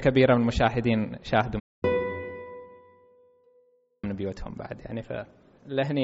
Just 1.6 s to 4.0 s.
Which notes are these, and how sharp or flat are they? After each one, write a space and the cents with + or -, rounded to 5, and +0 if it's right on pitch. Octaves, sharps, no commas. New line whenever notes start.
B4 +5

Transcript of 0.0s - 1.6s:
كبيرة من المشاهدين شاهدوا